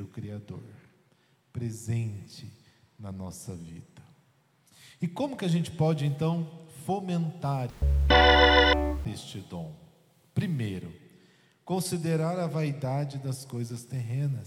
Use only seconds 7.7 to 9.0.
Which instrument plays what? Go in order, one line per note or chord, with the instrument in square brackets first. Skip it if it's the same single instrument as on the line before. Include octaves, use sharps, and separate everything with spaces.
[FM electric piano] C#2
[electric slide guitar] D4 F#4 [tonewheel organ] B4 B5 A6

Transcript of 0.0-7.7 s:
o Criador presente na nossa vida. E como que a gente pode então fomentar